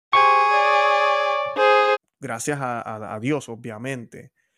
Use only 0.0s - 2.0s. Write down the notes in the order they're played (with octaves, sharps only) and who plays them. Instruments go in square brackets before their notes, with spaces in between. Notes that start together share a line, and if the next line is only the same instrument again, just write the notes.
[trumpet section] G4 C5 [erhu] G#4 [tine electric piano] C#6
[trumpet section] C#5 D5
[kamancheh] G#4 C5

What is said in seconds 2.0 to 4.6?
gracias a, Dios obviamente,